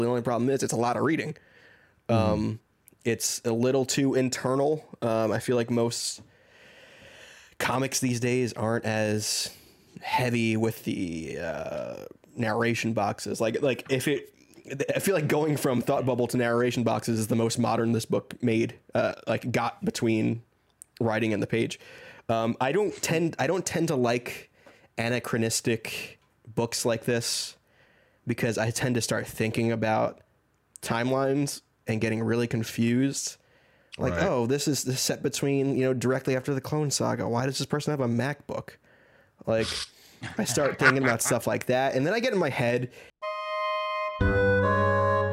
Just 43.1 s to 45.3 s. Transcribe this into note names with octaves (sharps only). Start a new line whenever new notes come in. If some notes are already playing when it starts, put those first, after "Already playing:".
D#5 C6
G2 B4
G#3 C#5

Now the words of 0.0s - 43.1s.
The only problem is it's a lot of reading. Um, it's a little too internal. Um, I feel like most comics these days aren't as heavy with the uh, narration boxes. Like like if it, I feel like going from thought bubble to narration boxes is the most modern this book made. Uh, like got between writing and the page. Um, I don't tend I don't tend to like anachronistic books like this because I tend to start thinking about timelines and getting really confused. Like, Right. oh, this is this set between you know directly after the Clone Saga. Why does this person have a MacBook? Like, I start thinking about stuff like that, and then I get in my head,